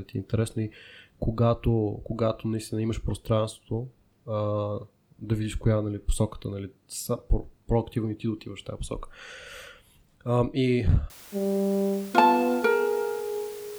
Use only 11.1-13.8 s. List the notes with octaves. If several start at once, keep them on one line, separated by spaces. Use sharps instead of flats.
G3
B3 F4 A5
G#4 A#4